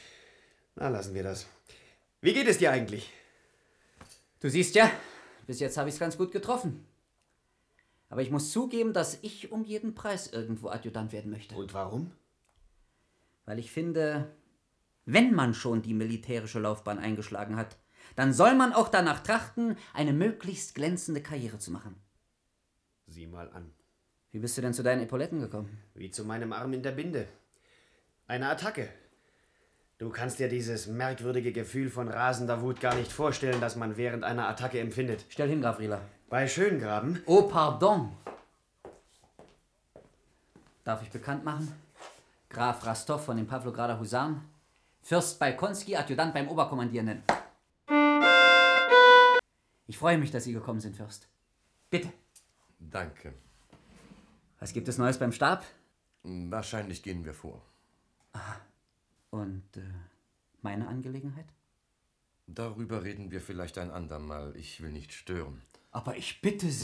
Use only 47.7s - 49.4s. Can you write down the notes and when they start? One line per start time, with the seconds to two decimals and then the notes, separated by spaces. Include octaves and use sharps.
47.90 D4
48.22 C5 F5
48.90 B4